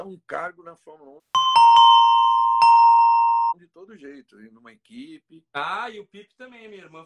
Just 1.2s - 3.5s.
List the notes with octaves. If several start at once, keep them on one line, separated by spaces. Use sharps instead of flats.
C6
A#5
C6
A#5